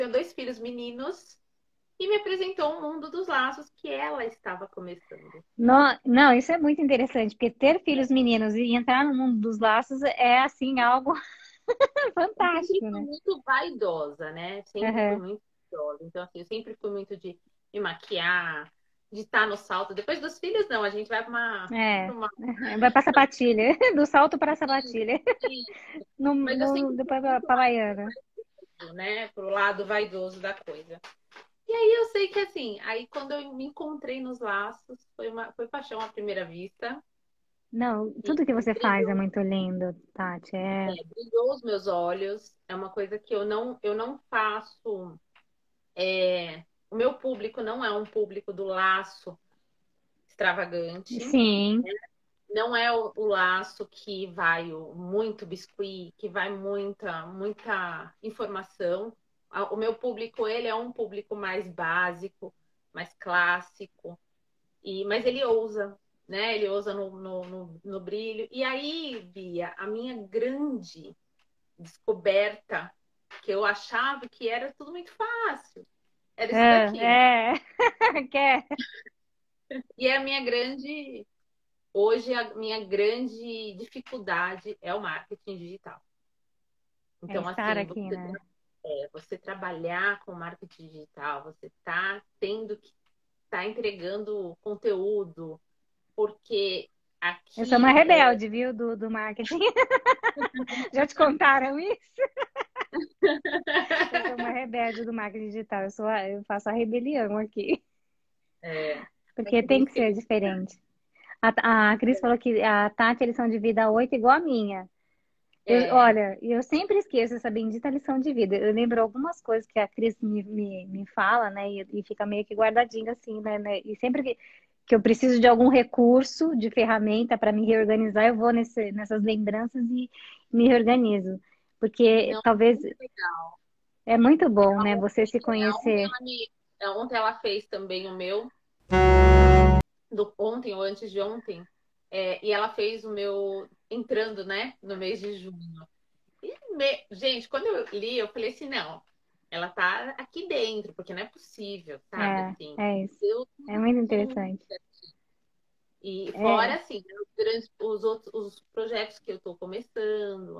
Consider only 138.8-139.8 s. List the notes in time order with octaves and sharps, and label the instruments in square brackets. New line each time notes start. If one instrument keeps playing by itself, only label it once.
[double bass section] C#2 [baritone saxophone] F#3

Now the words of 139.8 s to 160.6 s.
do ontem ou antes de ontem, é, e ela fez o meu entrando, né, no mês de junho. Gente, quando eu li, eu falei assim, não, ela tá aqui dentro, porque não é possível, sabe? É, Assim, é isso. deu É muito interessante. E É. fora, assim, né, os, outros os projetos que eu estou começando,